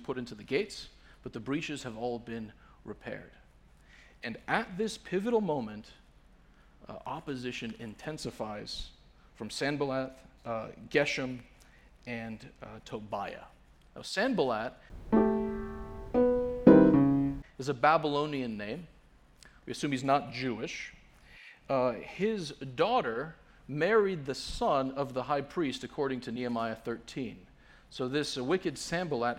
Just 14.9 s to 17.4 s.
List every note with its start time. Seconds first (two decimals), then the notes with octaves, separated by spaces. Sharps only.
15.12 A3 G4
16.14 B3
16.67 D#3 G3 C4 E4 B4
16.94 C#3